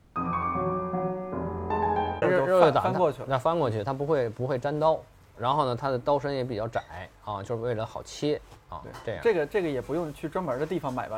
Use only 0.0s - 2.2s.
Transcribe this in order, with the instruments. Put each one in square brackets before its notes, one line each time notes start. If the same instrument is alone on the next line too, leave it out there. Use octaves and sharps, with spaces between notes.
[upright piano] F2 D#6
D6
C#6
D6
F#3
F#3
F1
G#3 A5
G#5
G5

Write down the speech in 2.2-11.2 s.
肉就翻过去了那翻过去，它不会不会粘刀。然后呢，它的刀身也比较窄啊，就是为了好切啊，这样。这个这个也不用去专门的地方买吧？